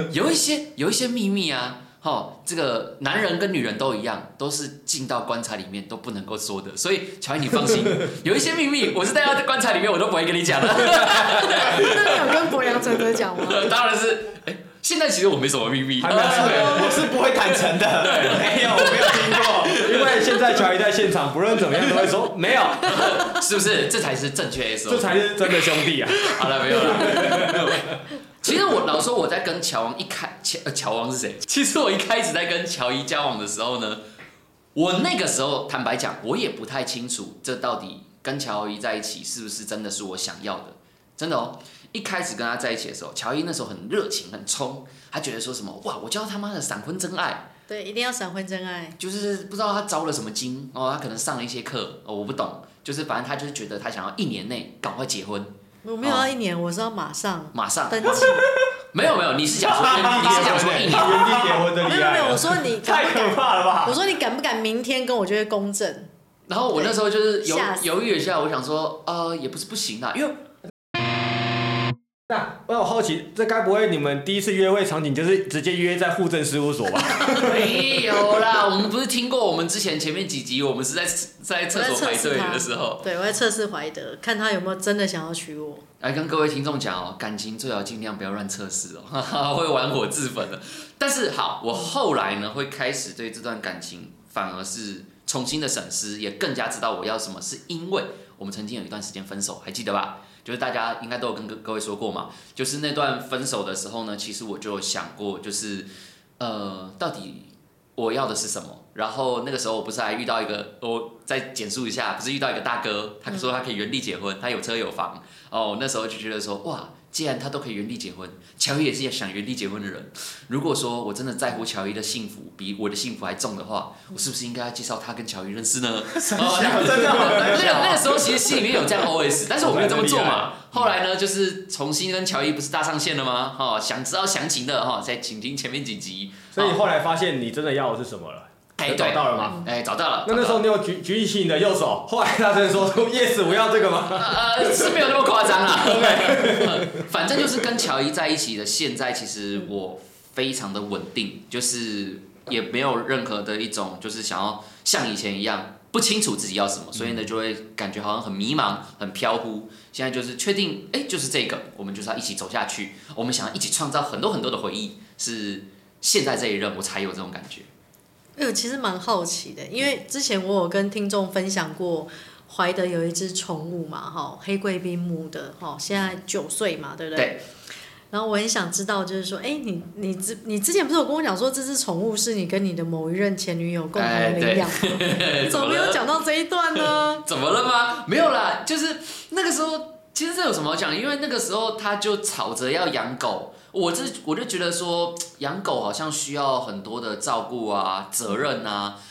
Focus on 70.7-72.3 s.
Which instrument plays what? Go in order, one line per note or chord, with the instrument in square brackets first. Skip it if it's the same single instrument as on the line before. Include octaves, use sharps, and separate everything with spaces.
[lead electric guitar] B2 F4